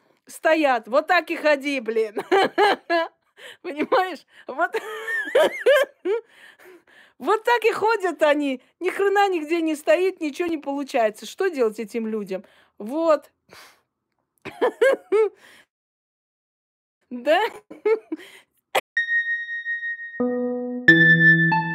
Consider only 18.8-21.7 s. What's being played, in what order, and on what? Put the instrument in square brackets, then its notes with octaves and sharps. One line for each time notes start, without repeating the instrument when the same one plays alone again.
[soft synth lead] A#6
B3
[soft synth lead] E3 [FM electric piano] A6
[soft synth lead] A5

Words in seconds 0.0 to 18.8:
Стоят. Вот так и ходи, блин. Понимаешь? Вот... вот так и ходят они. Ни хрена нигде не стоит, ничего не получается. Что делать этим людям? Вот. Да?